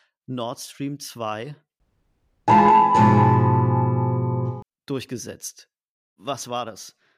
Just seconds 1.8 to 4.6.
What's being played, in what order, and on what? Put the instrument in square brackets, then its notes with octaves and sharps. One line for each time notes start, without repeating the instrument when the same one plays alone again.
[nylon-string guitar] E3 G#3 F4 [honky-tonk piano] G#5 A5 B5
[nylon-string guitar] C4
G#2 B2 F3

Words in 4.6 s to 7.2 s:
durchgesetzt. Was war das?